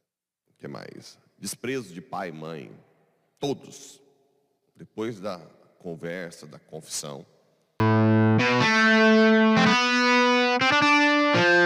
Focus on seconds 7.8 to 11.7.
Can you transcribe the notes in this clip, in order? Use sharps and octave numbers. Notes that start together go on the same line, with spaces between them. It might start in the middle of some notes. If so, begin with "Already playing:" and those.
Already playing: A2
B2
A3
C4
B3
C4
D4
D4
F3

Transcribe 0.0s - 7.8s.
que mais? Desprezo de pai e mãe, todos. Depois da conversa, da confissão,